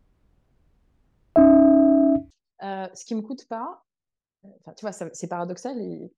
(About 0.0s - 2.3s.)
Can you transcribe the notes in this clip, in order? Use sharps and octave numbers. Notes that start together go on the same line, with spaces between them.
C#4 D#4 E5